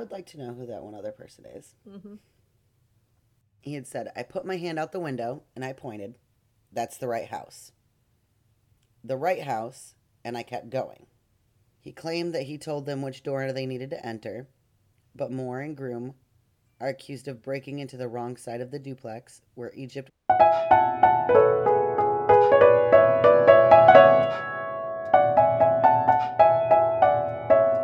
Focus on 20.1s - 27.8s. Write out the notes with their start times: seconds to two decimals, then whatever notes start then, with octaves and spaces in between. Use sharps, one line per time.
20.29 F#5
20.40 E5 G#5
20.71 F#5 A5
21.03 F#5 A5
21.29 B4
21.35 A4 C#5
21.66 G#4 B4
21.98 G#4
22.29 G#4 B4
22.52 C#5
22.61 B4 D5
22.92 C#5 E5
23.24 B4 D5
23.48 C#5 E5
23.71 E5 G#5
23.88 F#5
23.95 C#5 E5
25.14 D5 F#5
25.37 E5 G#5
25.60 E5 G#5
25.84 F#5 A5
26.08 F#5 A5
26.39 E5 G#5
26.71 E5 G#5
27.02 D5 F#5
27.50 C#5 E5